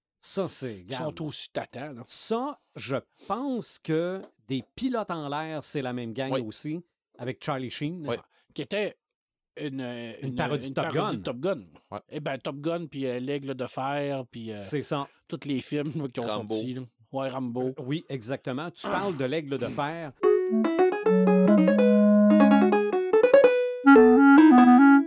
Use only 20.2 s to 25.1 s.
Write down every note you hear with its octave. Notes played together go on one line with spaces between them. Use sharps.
F#4 G#4
A3
E4
F#4
G#4
F#3 A4
G#4
G#3 E4
F#3 D#4
G#3 C#5
B4
D#4
C#4
C#4
F#4
G#4
F#4
A4
B4
C#5
B4
C#4
B3 A4
C#4
D#4 E4
B3
E4
B3
C#4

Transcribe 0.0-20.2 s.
Ça, c'est. Ils sont aussi tatants, là. Ça, je pense que des pilotes en l'air, c'est la même gang Oui. aussi, avec Charlie Sheen. Oui. Qui était une, euh, Une parodie de Top parodie Top Gun. Ouais. Eh ben, Top Gun, puis euh, L'Aigle de Fer, puis euh, C'est ça. tous les films là, qui ont Rambo. sorti. là. Ouais, Rambo. Oui, exactement. Tu parles de l'aigle de fer.